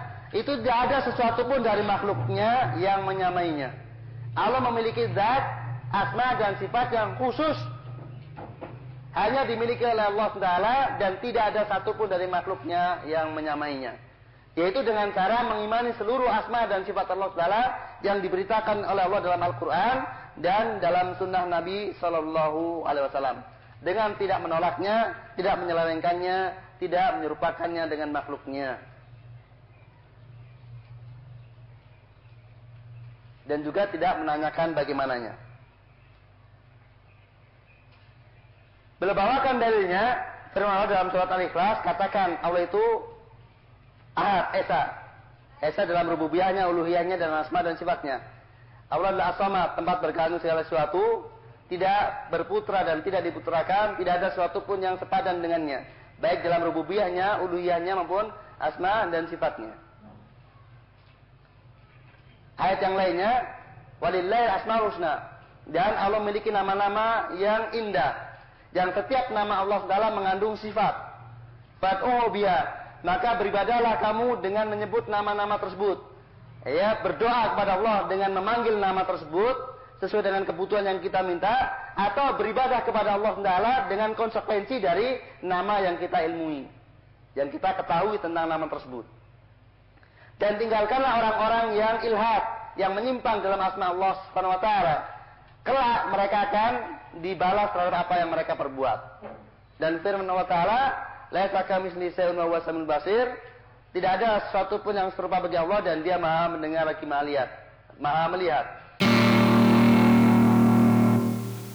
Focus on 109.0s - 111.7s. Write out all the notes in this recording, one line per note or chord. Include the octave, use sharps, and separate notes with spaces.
A#2 G3